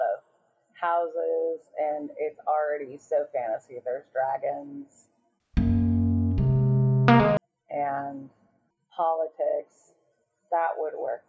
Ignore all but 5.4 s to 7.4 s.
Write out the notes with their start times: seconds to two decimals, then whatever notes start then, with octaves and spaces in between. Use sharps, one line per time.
5.57 F#2 A#3
6.38 C3 G#3
7.08 A#3
7.19 D#3 G#3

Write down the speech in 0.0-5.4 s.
of houses and it's already so fantasy. There's dragons